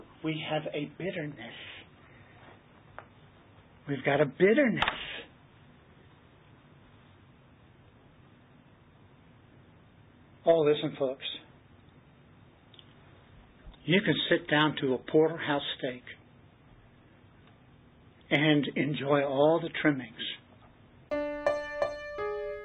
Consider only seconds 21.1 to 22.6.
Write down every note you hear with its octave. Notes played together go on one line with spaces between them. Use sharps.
D4
D5
D5
G#4